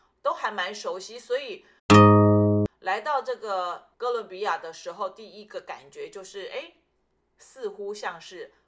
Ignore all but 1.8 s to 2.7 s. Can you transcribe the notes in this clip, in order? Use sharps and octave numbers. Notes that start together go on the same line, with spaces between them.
G#2 D#5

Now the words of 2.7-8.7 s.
来到这个哥伦比亚的时候，第一个感觉就是，哎，似乎像是